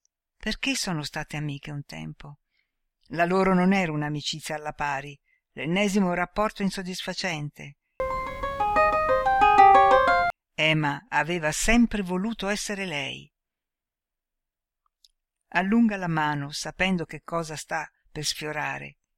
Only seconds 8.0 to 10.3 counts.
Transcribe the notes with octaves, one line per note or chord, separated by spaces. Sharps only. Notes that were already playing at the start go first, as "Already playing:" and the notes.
Already playing: C5
C6
C#5
C#5
G#4
D#5
D#5
C5
G5
G#4
G4
C#5
C5
F5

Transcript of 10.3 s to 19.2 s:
Emma aveva sempre voluto essere lei. Allunga la mano, sapendo che cosa sta per sfiorare,